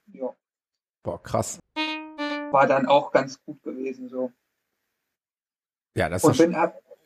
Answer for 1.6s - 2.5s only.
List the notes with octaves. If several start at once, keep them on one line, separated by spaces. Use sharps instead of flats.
D#4
D4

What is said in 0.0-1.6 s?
Ja, boah, krass.